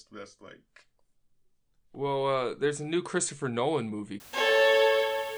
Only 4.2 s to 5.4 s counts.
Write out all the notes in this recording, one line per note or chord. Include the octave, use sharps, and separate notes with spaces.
A4 C#5